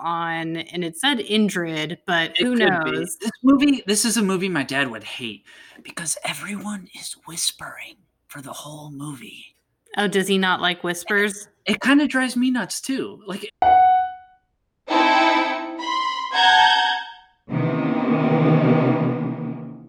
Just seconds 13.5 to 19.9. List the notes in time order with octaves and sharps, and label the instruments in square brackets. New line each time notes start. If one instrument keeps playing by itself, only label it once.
[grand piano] F#5
[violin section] C4 D#4 E4 G5 A5 C#7
B5 C6
F#5 A5 A#5 G6 G#6
[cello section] C3 D#3 E3 A#3 B3 C#4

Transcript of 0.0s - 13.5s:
on and it said Indrid, but who knows? Be. This movie, this is a movie my dad would hate because everyone is whispering for the whole movie. Oh, does he not like whispers? It, it kind of drives me nuts too. Like